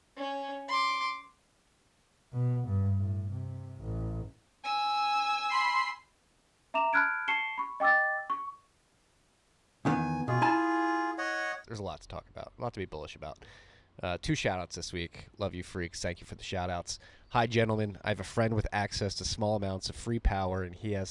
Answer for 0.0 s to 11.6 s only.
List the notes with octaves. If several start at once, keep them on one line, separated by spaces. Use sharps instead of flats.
C#4
C6 D6
B2
G2
A2
C3
A1
G#5 E6
B5 C6 C7
E5 A#5 D6 E7 F7
A5 B5 F6 F#6 G#6 D7
A5 C#6 C7 C#7 E7 G7
B5 C#6
D#5 G5 D6 E6 A6
C#6
E2 D#3 B3 G#5
B2 F4 G#4
E4 G#5 A5
C#5 D#5 F#5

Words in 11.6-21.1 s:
There's a lot to talk about, a lot to be bullish about. Uh, two shout outs this week. Love you, freaks. Thank you for the shout outs. Hi, gentlemen. I have a friend with access to small amounts of free power, and he has